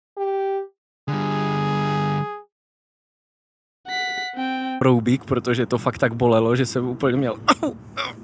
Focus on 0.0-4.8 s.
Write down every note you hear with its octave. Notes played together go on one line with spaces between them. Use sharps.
G4
D3 G3 G#4
F#5 B6
C4 G5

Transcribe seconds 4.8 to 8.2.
roubík, protože to fakt tak bolelo, že jsem úplně měl